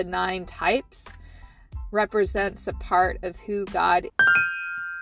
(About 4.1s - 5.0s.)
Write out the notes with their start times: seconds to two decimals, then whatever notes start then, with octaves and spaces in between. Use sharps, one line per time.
4.19 G6
4.27 F6
4.35 D#7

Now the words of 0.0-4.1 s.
nine types represents a part of who God